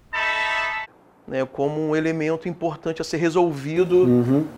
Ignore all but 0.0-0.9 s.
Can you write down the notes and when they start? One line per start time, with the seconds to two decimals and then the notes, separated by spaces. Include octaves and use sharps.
0.14 D#4 A4 E5 A5 B5 C#6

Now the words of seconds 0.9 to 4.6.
né, como um elemento importante a ser resolvido uhum.